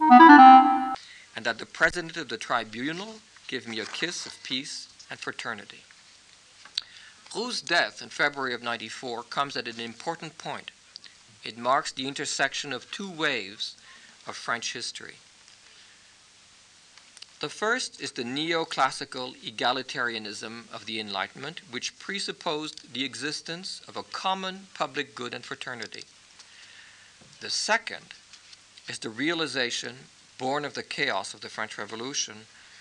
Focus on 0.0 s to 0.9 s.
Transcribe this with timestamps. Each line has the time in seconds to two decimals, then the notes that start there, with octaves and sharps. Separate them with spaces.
0.01 D#4
0.10 B3
0.19 E4
0.29 D4
0.38 C4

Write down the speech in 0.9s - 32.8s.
and that the president of the tribunal give me a kiss of peace and fraternity. Roux's death in February of 94 comes at an important point. It marks the intersection of two waves of French history. The first is the neoclassical egalitarianism of the Enlightenment, which presupposed the existence of a common public good and fraternity. The second is the realization, born of the chaos of the French Revolution,